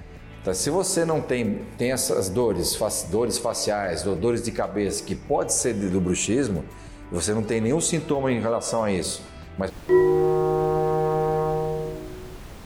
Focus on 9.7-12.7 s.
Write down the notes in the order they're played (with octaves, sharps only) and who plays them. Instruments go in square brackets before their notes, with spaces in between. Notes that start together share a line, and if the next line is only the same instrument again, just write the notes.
[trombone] D#3 [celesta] F#4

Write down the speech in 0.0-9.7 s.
Então, se você não tem, tem essas dores, dores faciais, dores de cabeça, que pode ser do bruxismo, você não tem nenhum sintoma em relação a isso, mas